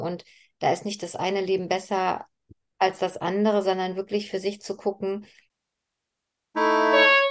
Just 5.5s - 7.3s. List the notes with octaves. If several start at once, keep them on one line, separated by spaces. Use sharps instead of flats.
A3 D#4 E4
C#5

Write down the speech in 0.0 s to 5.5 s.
Und da ist nicht das eine Leben besser als das andere, sondern wirklich für sich zu gucken,